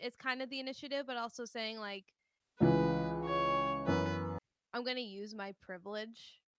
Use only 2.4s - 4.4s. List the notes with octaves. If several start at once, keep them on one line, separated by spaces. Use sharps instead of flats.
C#2 C#3 E3 B4
C#5
F#2 E3 B3 B4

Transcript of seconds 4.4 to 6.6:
I'm gonna use my privilege